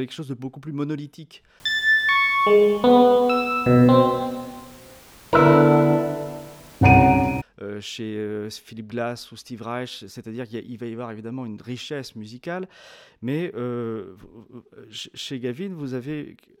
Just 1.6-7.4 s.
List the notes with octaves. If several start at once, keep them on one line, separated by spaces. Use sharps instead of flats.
A6
C#6
G#3
B3
E6
B2
C4
D3 B3 D4 E4 A#4 B4 E5
C2 C#4 F#5 A#5 D7 D#7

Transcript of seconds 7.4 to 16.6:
euh, chez Philippe Glass ou Steve Reich, c'est-à-dire qu'il va y avoir évidemment une richesse musicale, mais chez Gavin vous avez